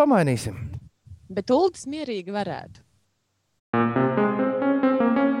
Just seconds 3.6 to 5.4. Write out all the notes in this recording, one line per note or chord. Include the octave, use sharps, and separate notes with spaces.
A#2
C3
G#3
C4
C#4
C4
A#3
C#4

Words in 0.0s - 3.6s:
pamainīsim. Bet Uldis mierīgi varētu